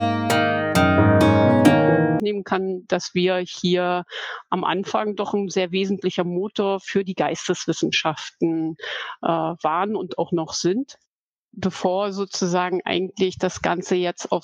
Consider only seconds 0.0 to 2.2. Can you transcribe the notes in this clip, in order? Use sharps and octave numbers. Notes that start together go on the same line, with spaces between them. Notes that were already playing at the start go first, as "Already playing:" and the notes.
Already playing: G#2 A#3
D#3
F#2 D#3
G#2
G#2 C#4
B2
D#3 A#3
E3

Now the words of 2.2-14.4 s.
nehmen kann, dass wir hier am Anfang doch ein sehr wesentlicher Motor für die Geisteswissenschaften äh, waren und auch noch sind. Bevor sozusagen eigentlich das Ganze jetzt auf